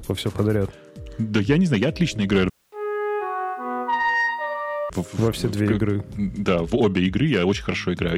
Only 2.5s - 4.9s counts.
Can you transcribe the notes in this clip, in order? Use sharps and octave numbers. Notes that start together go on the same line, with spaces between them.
G#4
F#4
B3
A#5
D5